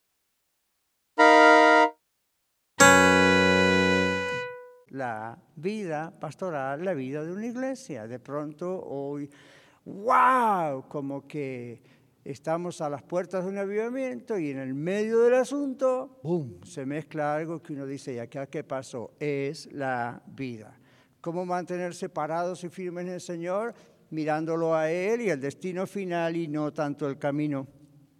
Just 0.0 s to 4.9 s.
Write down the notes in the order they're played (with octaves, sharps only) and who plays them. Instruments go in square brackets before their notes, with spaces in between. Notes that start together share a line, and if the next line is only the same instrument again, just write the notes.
[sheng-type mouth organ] D#4 A#4 F5 A#5 B5
[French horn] F#2 [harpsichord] C#4 [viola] B4